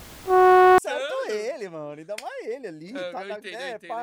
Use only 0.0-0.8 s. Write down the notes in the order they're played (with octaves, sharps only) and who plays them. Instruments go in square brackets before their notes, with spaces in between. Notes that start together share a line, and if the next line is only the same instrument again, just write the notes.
[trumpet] F#4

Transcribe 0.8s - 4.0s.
certo ele, mano, ainda mais ele ali. É, tá eu na- entendo, é, eu entendo, pá.